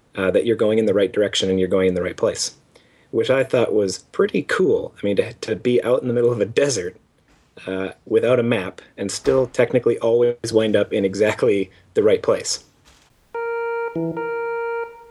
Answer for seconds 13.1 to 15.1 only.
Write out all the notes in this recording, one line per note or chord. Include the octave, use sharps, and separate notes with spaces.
A#4
E3
A#4